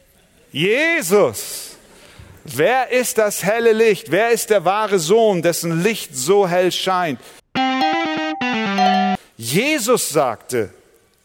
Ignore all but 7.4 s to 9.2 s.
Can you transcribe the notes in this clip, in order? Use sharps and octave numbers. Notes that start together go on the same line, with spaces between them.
C4 G5
D#4 G5
E4
D#4
D#4
B3
A3
G3
F#5
E5
F#5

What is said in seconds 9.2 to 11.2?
Jesus sagte,